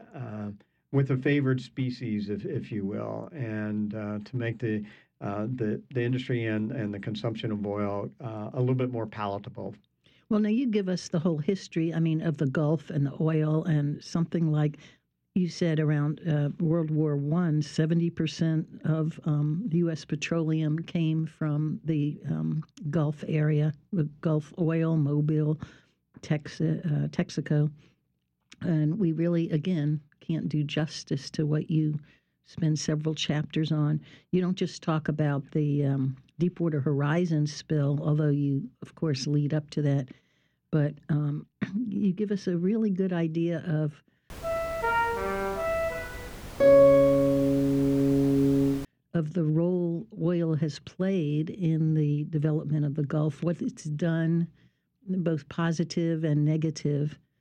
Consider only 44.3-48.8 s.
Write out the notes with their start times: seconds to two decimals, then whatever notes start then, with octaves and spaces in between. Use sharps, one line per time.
44.44 E5
44.82 A#4
45.16 G3
45.57 E5
45.90 B4
46.60 C#3 C#5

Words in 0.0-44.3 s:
Uh, with a favored species, if, if you will, and uh, to make the the the industry and and the consumption of oil uh, a little bit more palatable. Well, now you give us the whole history. I mean, of the Gulf and the oil, and something like you said around uh, World War One, seventy percent of um, U.S. petroleum came from the um, Gulf area, the Gulf oil, Mobile, Texas, uh, Texaco, and we really again can't do justice to what you spend several chapters on. You don't just talk about the um, Deepwater Horizon spill, although you, of course, lead up to that, but um, you give us a really good idea of